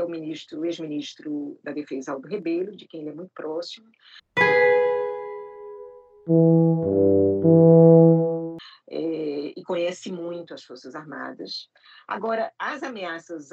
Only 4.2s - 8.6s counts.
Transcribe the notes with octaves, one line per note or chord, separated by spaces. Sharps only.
G#4 B4
E3
G2
E3